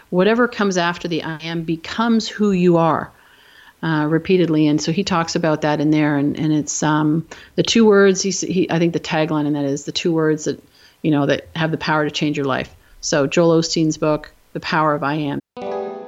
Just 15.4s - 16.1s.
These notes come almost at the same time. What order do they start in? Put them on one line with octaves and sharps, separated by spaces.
B3 G3 A3 G#4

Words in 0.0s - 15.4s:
Whatever comes after the I am becomes who you are. Uh, repeatedly, and so he talks about that in there, and, and it's um, the two words. He, he, I think the tagline in that is the two words that you know that have the power to change your life. So Joel Osteen's book, The Power of I Am.